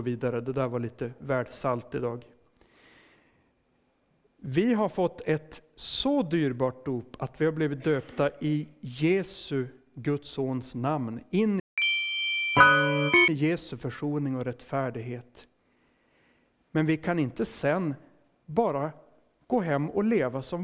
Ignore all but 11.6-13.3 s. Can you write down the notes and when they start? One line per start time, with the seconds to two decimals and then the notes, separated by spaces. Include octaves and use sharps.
11.78 D7 G7
12.57 D3 C#5 B5 D#6 F#6
13.14 F4 C#7 G7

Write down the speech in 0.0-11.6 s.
vidare. Det där var lite väl salt idag. Vi har fått ett så dyrbart dop att vi har blivit döpta i Jesu, Guds sons namn, in